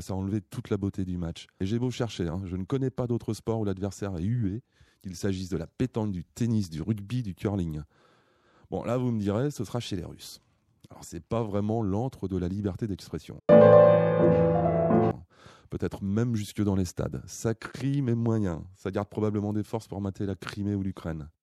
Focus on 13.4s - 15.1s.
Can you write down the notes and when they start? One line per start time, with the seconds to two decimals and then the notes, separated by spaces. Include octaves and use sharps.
13.49 A2 E3 D5
13.61 C5
13.73 D5
14.20 F2 E3
14.55 F5
14.65 E5
14.74 F5
14.90 A2 F3